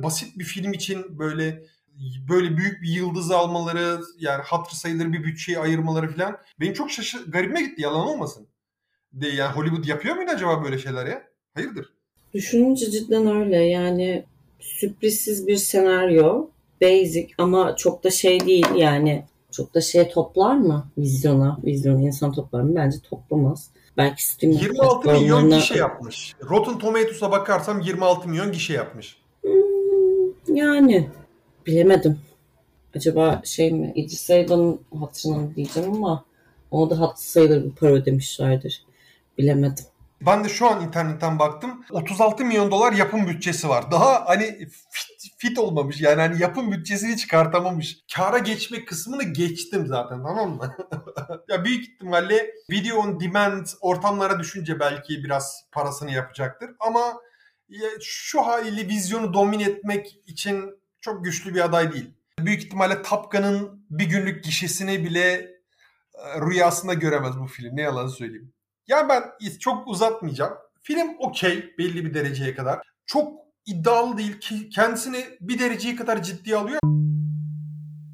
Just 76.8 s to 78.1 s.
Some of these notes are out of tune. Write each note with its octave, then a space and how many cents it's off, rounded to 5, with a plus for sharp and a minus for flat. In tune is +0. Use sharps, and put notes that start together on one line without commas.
D3 +45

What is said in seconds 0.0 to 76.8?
basit bir film için böyle böyle büyük bir yıldız almaları yani hatır sayılır bir bütçeyi ayırmaları falan benim çok şaşır garibime gitti yalan olmasın. De yani Hollywood yapıyor muydu acaba böyle şeyler ya? Hayırdır? Düşününce cidden öyle yani sürprizsiz bir senaryo. Basic ama çok da şey değil yani. Çok da şey toplar mı vizyona? Vizyona insan toplar mı? Bence toplamaz. Belki streaming 26 milyon gişe yapmış. Rotten Tomatoes'a bakarsam 26 milyon gişe yapmış. Hmm, yani bilemedim. Acaba şey mi? İdris Elba'nın hatırına mı diyeceğim ama ona da hatır sayılır bir para ödemişlerdir. Bilemedim. Ben de şu an internetten baktım. 36 milyon dolar yapım bütçesi var. Daha hani fit, fit olmamış. Yani hani yapım bütçesini çıkartamamış. Kara geçme kısmını geçtim zaten tamam mı? ya büyük ihtimalle video on demand ortamlara düşünce belki biraz parasını yapacaktır. Ama şu haliyle vizyonu domine etmek için çok güçlü bir aday değil. Büyük ihtimalle Top Gun'ın bir günlük gişesini bile e, rüyasında göremez bu film. Ne yalan söyleyeyim. Ya ben çok uzatmayacağım. Film okey belli bir dereceye kadar. Çok iddialı değil ki kendisini bir dereceye kadar ciddiye alıyor